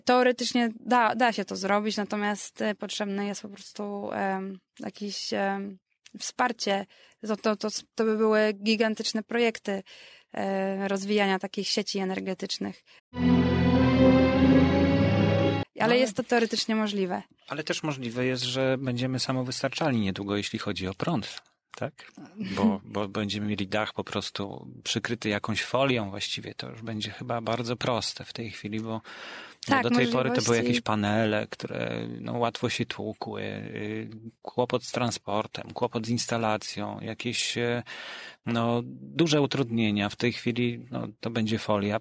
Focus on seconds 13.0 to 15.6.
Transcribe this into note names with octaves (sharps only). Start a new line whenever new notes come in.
F2 C3 F3 B3 B4
B3 B4
E2 B2 G3 C4 C5
F2 C#3 E3 G3 C#4 C#5
G#2 E3 G3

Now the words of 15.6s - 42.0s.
Ale no, jest to teoretycznie możliwe. Ale też możliwe jest, że będziemy samowystarczalni niedługo, jeśli chodzi o prąd tak? Bo, bo będziemy mieli dach po prostu przykryty jakąś folią właściwie. To już będzie chyba bardzo proste w tej chwili, bo tak, do tej pory to były jakieś panele, które no, łatwo się tłukły, y, kłopot z transportem, kłopot z instalacją, jakieś y, no, duże utrudnienia. W tej chwili no, to będzie folia,